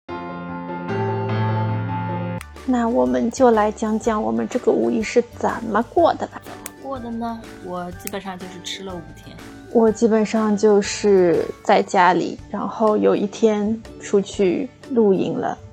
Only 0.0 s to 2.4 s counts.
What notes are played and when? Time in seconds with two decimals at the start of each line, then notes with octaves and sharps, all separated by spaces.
0.08 F2 F4
0.29 F3
0.48 F2
0.68 F3
0.88 A2 G4
1.08 F3
1.29 A2
1.49 F3
1.68 F2
1.88 F2
2.09 F3